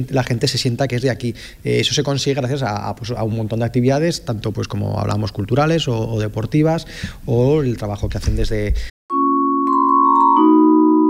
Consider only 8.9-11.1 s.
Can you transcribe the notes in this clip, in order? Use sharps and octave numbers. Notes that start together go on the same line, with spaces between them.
A#3 C#4 F4 C#6
C6
B5
C#6
A#5
A#5
B5
A#3 D#4 F#4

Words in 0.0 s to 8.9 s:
gente se sienta que es de aquí. eso se consigue gracias pues, a, un montón de actividades, tanto pues como hablamos culturales o deportivas, o el trabajo que hacen desde,